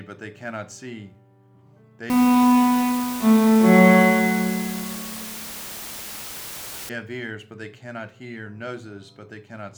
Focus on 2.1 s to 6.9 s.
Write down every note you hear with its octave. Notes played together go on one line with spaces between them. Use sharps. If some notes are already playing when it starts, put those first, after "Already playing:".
Already playing: B3
A3
F#3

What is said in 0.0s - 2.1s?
but they cannot see. They